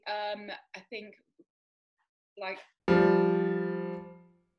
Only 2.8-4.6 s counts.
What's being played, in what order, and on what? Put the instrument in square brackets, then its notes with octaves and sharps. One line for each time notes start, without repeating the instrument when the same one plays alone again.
[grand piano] F3 G3